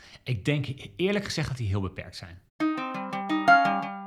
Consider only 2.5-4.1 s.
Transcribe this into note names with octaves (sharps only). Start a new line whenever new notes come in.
D#4
C4
G3
G3
D#4
C#4 F5
G3
G3